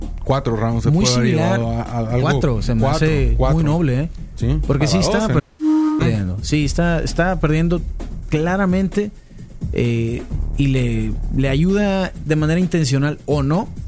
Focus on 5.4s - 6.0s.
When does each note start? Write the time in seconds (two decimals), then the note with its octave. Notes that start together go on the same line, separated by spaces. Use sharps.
5.61 D#4